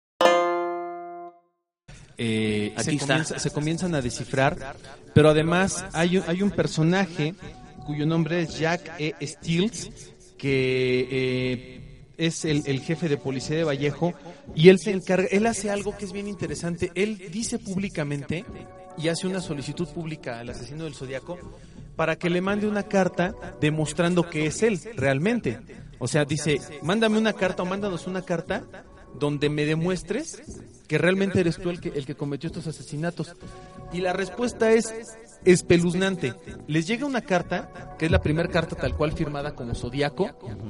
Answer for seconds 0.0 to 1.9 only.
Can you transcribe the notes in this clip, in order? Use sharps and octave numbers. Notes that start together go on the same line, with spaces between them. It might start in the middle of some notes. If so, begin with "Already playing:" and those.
F3 F4